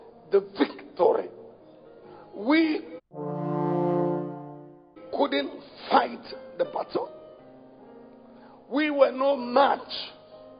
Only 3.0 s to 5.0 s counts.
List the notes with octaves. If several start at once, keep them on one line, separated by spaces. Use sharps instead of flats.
D3 F3